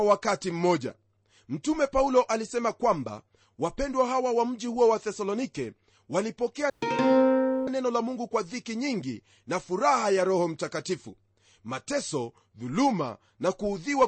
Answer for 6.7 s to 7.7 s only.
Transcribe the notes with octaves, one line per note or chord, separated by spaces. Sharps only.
A#4
C5
C4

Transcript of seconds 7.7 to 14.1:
neno la mungu kwa dhiki nyingi na furaha ya roho mtakatifu. Mateso dhuluma na kuudhiwa